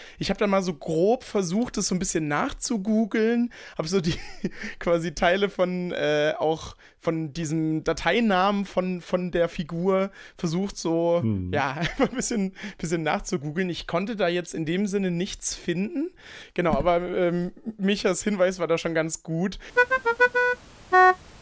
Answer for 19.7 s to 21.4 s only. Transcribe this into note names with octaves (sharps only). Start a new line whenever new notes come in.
B4
C5
A#4
B4
B4
F#4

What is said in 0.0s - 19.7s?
Ich habe dann mal so grob versucht, das so ein bisschen nachzugoogeln. Habe so die quasi Teile von äh, auch von diesem Dateinamen von, von der Figur versucht, so hm. ja einfach ein bisschen, bisschen nachzugoogeln. Ich konnte da jetzt in dem Sinne nichts finden. Genau, aber ähm, Michas Hinweis war da schon ganz gut.